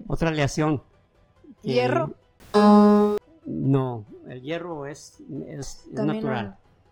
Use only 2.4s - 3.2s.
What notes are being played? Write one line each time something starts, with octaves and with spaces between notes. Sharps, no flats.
G#3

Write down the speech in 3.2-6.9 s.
No, el hierro es, es, natural.